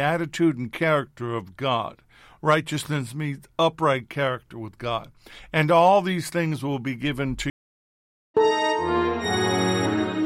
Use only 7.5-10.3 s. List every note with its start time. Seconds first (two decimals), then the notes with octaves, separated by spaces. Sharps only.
8.37 D#4 A4 A#5
8.77 E2 A#3 F4
9.20 F#2 A2 F#3 G#4 F#5 A#6
9.77 D#4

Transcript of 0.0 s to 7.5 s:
attitude and character of God. Righteousness means upright character with God. And all these things will be given to